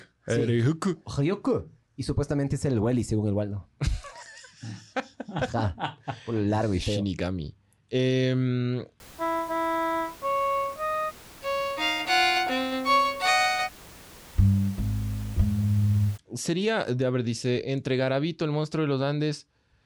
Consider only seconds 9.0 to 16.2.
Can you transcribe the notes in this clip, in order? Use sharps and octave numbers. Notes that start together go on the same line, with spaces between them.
E4
E4
C#5
D#5
C#5
D#4 F5
F4 F#5
C4
C#5 C#6
D#5 F#5
G2
G#1
F2 G#2